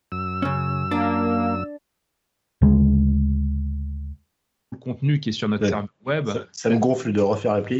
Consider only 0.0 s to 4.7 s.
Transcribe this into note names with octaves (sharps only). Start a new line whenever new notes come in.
F#2 E6
C#3 C#4
A#3 D4
D2 C#3 G#3